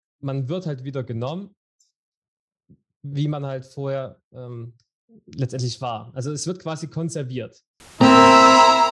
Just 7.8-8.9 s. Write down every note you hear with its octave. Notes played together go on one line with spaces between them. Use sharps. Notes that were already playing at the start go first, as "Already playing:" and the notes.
C4 E4 A#4 A#5 C6 E6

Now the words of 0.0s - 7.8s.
man wird halt wieder genommen, wie man halt vorher ähm, letztendlich war. Also es wird quasi konserviert.